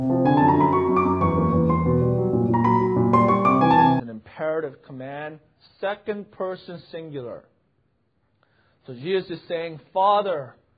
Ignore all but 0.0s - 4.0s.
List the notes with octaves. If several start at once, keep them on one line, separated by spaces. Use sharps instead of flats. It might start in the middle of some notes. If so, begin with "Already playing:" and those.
Already playing: C3
F3
D3 G#5
A5
F#2
A#5
F#2 B5
F#3 C#6
F#2
D6
F#2
E2 C#6
A#3
E2
E2 C6
B2
G3
F#3
A#2
A#2
A#5
F#3 B5
F#3
A#2
G3 C6
G3 C#6
C3 D6
E3 G#5
A5
C3 G#5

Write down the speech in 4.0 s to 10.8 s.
an imperative command, second person singular. So Jesus is saying, Father,